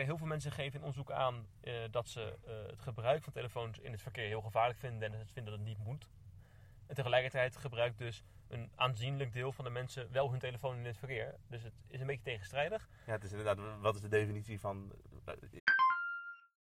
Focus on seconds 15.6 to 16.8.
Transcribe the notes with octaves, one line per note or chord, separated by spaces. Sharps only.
G6
C6
F6